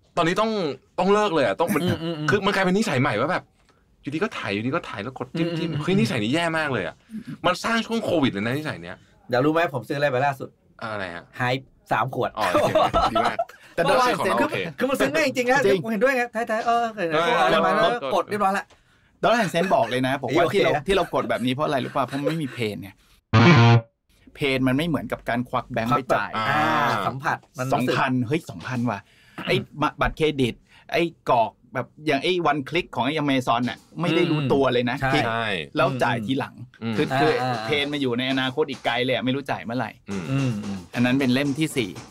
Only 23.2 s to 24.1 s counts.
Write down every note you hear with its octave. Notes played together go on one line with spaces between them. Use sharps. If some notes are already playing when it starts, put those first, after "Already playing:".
A2
A#2
F3
D3
A#2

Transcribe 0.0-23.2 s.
ตอนนี้ต้องต้องเลิกเลยอะต้องมันอืมอืมอืมคือมันกลายเป็นนิสัยใหม่ว่าแบบอยู่ดีก็ถ่ายอยู่ดีก็ถ่ายแล้วกดจิ้มจิ้มอืมอืมเฮ้ยนิสัยนี้แย่มากเลยอะมันสร้างช่วงโควิดเลยนะนิสัยเนี้ยเดี๋ยวรู้ไหมผมซื้ออะไรไปล่าสุดอะไรฮะไฮสามขวดอ๋อโอเคดีมากแต่เพราะว่าของเราคือโอเคคือมันซื้อง่ายจริงๆนะจริงผมเห็นด้วยไงท้ายๆเออเห็นเอออะไรมาแล้วกดกดเรียบร้อยละดอลลาร์เซนบอกเลยนะบอกว่าโอเคที่เรานะที่เรากดแบบนี้เพราะอะไรหรือเปล่าเพราะมันไม่มีเพนเนี่ย